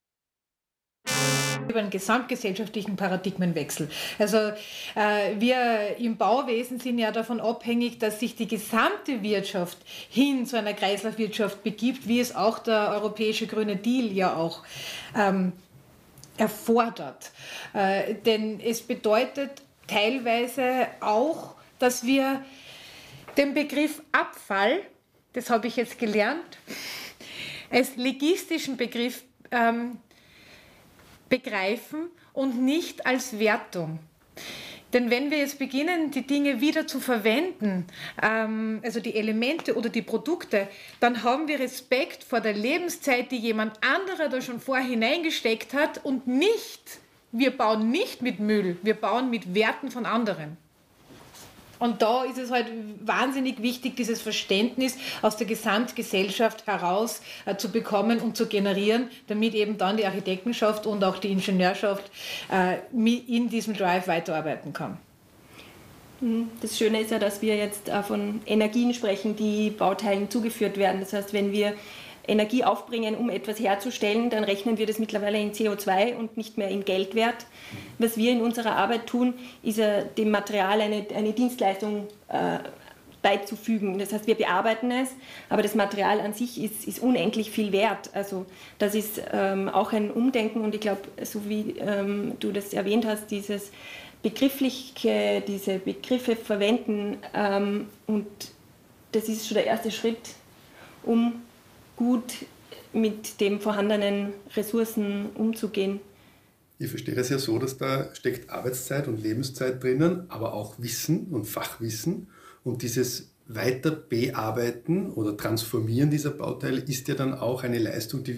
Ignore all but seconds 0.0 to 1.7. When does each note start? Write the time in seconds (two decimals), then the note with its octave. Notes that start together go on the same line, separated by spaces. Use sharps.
1.07 C#3 A3 C4 D4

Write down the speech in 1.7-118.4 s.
über einen gesamtgesellschaftlichen Paradigmenwechsel. Also äh, wir im Bauwesen sind ja davon abhängig, dass sich die gesamte Wirtschaft hin zu einer Kreislaufwirtschaft begibt, wie es auch der europäische Grüne Deal ja auch ähm, erfordert. Äh, denn es bedeutet teilweise auch, dass wir den Begriff Abfall, das habe ich jetzt gelernt, als legistischen Begriff ähm, begreifen und nicht als Wertung. Denn wenn wir jetzt beginnen, die Dinge wieder zu verwenden, ähm, also die Elemente oder die Produkte, dann haben wir Respekt vor der Lebenszeit, die jemand anderer da schon vorher hineingesteckt hat und nicht, wir bauen nicht mit Müll, wir bauen mit Werten von anderen. Und da ist es halt wahnsinnig wichtig, dieses Verständnis aus der Gesamtgesellschaft heraus äh, zu bekommen und zu generieren, damit eben dann die Architektenschaft und auch die Ingenieurschaft äh, in diesem Drive weiterarbeiten kann. Mhm. Das Schöne ist ja, dass wir jetzt äh, von Energien sprechen, die Bauteilen zugeführt werden. Das heißt, wenn wir Energie aufbringen, um etwas herzustellen, dann rechnen wir das mittlerweile in CO2 und nicht mehr in Geldwert. Was wir in unserer Arbeit tun, ist ja dem Material eine, eine Dienstleistung äh, beizufügen. Das heißt, wir bearbeiten es, aber das Material an sich ist, ist unendlich viel wert. Also das ist ähm, auch ein Umdenken und ich glaube, so wie ähm, du das erwähnt hast, dieses begriffliche, diese Begriffe verwenden ähm, und das ist schon der erste Schritt, um gut mit den vorhandenen Ressourcen umzugehen. Ich verstehe das ja so, dass da steckt Arbeitszeit und Lebenszeit drinnen, aber auch Wissen und Fachwissen. Und dieses weiter bearbeiten oder transformieren dieser Bauteile ist ja dann auch eine Leistung, die